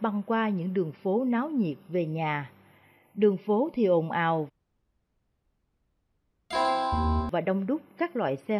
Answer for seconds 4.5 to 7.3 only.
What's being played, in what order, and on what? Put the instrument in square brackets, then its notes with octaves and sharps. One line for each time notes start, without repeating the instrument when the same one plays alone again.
[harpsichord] C4 E4 F5
[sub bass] D#2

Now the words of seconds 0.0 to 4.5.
băng qua những đường phố náo nhiệt về nhà. Đường phố thì ồn ào